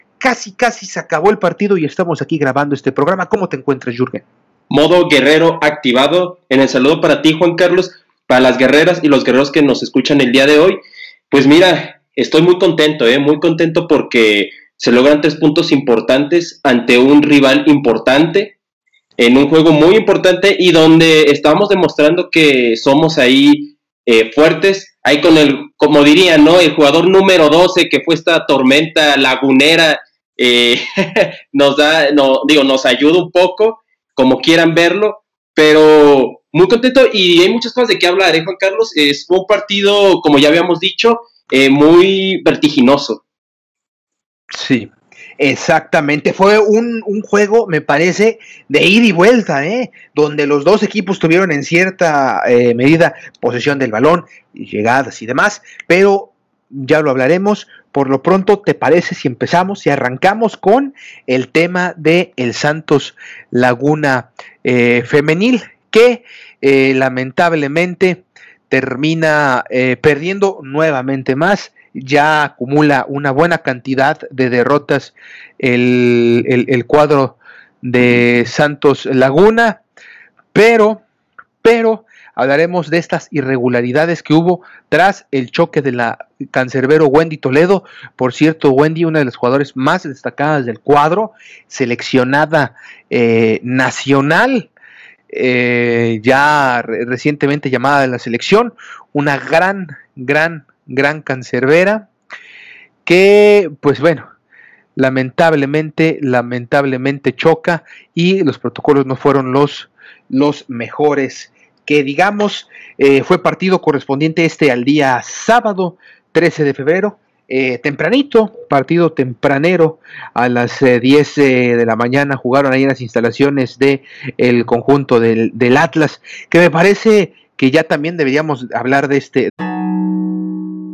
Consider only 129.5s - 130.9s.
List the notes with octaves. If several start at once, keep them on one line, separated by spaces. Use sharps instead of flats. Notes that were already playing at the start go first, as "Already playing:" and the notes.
F#3 D#4 B4 G#5 A5 B6